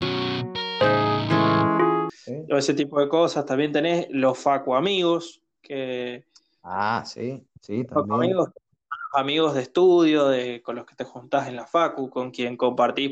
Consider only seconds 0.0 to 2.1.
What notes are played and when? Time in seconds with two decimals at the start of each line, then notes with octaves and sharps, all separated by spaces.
0.02 B2 F#3 C#4
0.56 A#4
0.81 A2 C#3 D#4 G#4 C5 E5
1.30 E3 G#3 C#4 A4
1.80 F4 G#4